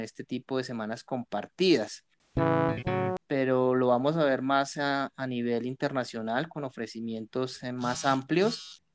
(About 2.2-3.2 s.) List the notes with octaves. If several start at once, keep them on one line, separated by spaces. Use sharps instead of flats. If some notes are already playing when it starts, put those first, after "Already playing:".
A2 C#3 E3
A2
B2
A2 C#3 F#3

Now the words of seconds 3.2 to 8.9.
pero lo vamos a ver más a, nivel internacional con ofrecimientos eh, más amplios.